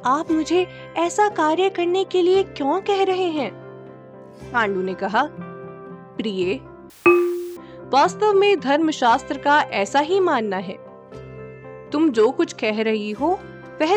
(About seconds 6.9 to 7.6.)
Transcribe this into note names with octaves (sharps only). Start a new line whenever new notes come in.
F4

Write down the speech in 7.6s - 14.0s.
वास्तव में धर्म शास्त्र का ऐसा ही मानना है। तुम जो कुछ कह रही हो वह